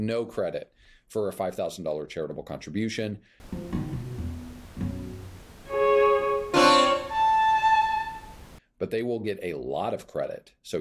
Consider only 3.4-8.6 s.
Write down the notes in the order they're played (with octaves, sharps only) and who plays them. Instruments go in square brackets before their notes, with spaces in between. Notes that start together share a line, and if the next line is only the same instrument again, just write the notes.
[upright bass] F3
D#3 D#4
B2
E2
B1 F#2
[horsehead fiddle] G#4 C#5
[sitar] C4 D4 F4 [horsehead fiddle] C#5
[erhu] A5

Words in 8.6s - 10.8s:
but they will get a lot of credit. So